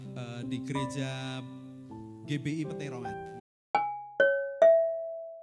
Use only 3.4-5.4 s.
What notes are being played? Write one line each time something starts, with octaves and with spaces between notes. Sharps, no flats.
G#5
C#5
E5